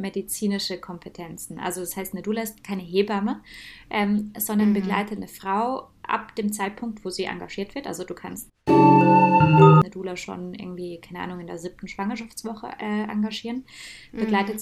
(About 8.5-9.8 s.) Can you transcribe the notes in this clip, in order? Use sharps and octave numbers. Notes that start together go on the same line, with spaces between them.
C#3 F#3 D4 E4 G#4 A5
C5
D#3 F6
G4 B4 D#6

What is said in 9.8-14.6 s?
eine Doula schon irgendwie, keine Ahnung, in der siebten Schwangerschaftswoche äh, engagieren. Begleitet